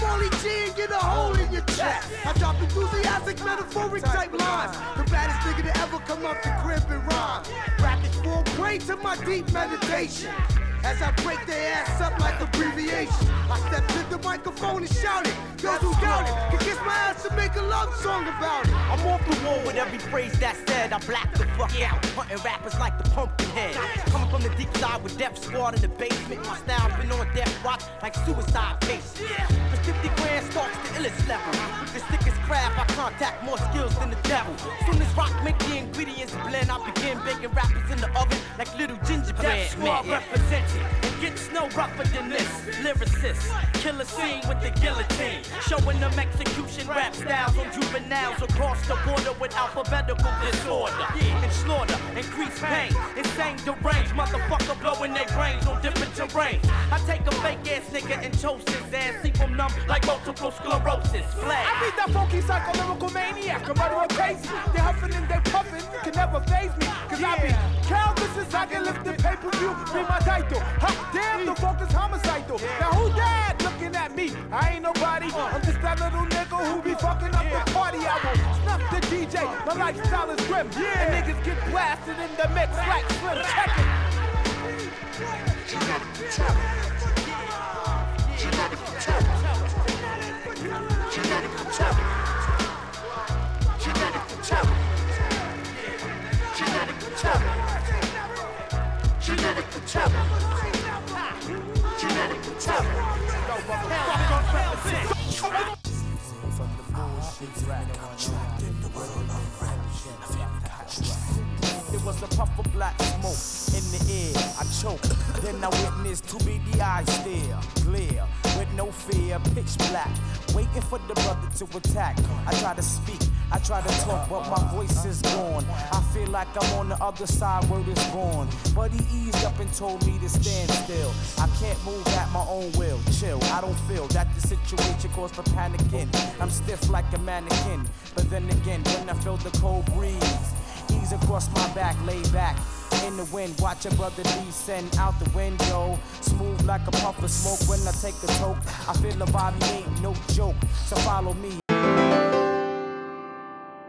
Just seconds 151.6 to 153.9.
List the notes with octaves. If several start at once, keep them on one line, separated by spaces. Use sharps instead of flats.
E3 A3
G3 C4
C4 E4
D4 G4
G4 C5